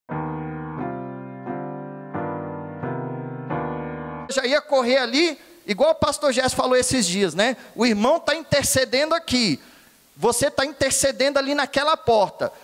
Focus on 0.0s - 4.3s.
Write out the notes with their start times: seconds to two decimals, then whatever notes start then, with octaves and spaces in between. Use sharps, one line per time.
0.09 D#2 D#3 B3 D#4
0.77 C3 G3 C4 F4
1.46 D3 G3 C4 F4
2.14 G2 D#3 B3 D4 F4
2.83 C3 D#3 B3 F4
3.50 D#2 D#3 B3 D4 F4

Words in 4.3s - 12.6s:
já ia correr ali igual o pastor Jess falou esses dias, né? O irmão está intercedendo aqui, você está intercedendo ali naquela porta.